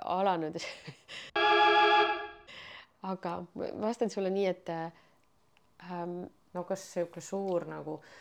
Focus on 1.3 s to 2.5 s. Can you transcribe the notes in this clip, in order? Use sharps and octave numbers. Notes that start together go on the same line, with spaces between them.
F4 G#4 E5 G#5 D6